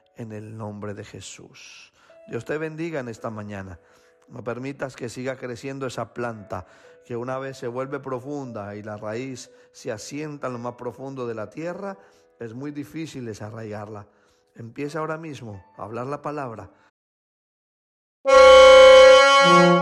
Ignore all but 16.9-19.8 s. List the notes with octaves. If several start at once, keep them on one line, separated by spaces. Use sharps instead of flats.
C#4 C5
F3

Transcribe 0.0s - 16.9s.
en el nombre de Jesús. Dios te bendiga en esta mañana. No permitas que siga creciendo esa planta, que una vez se vuelve profunda y la raíz se asienta en lo más profundo de la tierra, es muy difícil desarraigarla. Empieza ahora mismo a hablar la palabra,